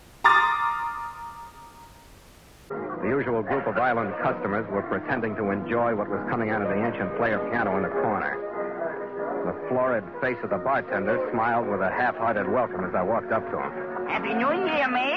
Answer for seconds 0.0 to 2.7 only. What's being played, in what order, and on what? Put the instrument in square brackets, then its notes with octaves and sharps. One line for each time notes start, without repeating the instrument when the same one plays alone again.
[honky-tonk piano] A#5 C6 D6 D#6 F6 A6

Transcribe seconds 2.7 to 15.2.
The usual group of island customers were pretending to enjoy what was coming out of the ancient player piano in the corner. The florid face of the bartender smiled with a half-hearted welcome as I walked up to him. Happy New Year, mate.